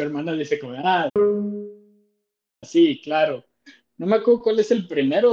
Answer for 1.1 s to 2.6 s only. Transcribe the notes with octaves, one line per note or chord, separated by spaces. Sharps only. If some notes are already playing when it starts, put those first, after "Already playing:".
G#3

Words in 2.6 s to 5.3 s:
sí, claro. No me acuerdo cuál es el primero,